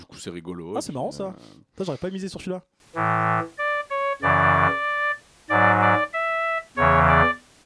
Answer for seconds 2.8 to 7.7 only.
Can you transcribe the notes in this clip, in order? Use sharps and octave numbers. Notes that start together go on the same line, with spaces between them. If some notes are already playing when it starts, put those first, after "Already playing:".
A2 E3
D5
C#5
F#2 C#3 E3 D5
G#2 F#3 D5
D5
E5
E2 C#3 E3 C#5
D5